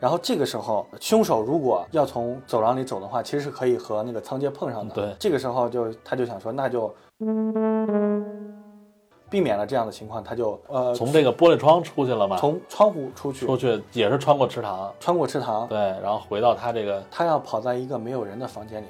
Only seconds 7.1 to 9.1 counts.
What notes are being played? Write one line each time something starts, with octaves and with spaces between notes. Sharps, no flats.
A3
A3
G#3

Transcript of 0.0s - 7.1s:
然后这个时候，凶手如果要从走廊里走的话，其实是可以和那个仓介碰上的。对这个时候就他就想说，那就